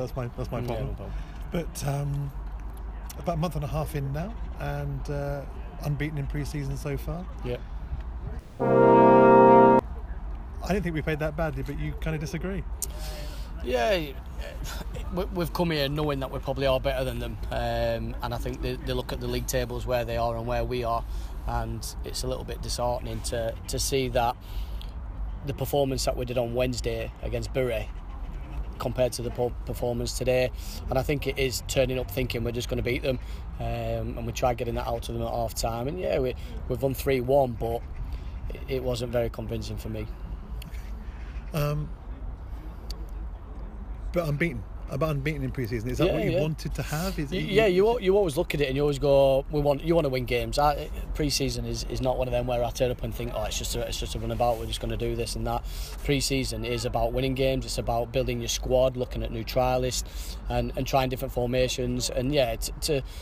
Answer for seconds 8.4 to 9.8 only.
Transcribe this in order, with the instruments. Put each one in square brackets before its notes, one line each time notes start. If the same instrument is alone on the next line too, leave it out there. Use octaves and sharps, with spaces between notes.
[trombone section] C3 G3 A#3 E4 A#4